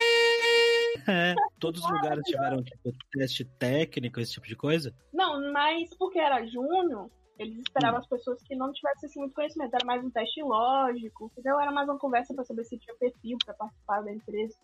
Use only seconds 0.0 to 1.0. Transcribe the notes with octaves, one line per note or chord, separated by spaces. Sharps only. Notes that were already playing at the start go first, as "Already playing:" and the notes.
Already playing: A#4
A#4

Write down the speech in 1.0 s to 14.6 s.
Todos os lugares tiveram tipo teste técnico, esse tipo de coisa? Não, mas porque era júnior, eles esperavam hum. as pessoas que não tivessem assim, muito conhecimento. Era mais um teste lógico. Então era mais uma conversa para saber se tinha perfil para participar da empresa e